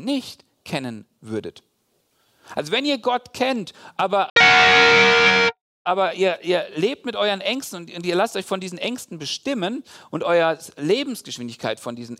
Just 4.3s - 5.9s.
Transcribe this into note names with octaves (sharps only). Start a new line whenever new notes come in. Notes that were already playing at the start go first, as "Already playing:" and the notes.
A#4 F#5